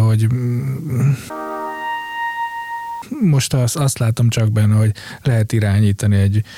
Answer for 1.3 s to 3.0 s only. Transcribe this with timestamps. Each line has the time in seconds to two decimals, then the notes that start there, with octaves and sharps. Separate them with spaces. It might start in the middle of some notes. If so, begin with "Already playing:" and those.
Already playing: A#3 D#4 G4
1.53 A#5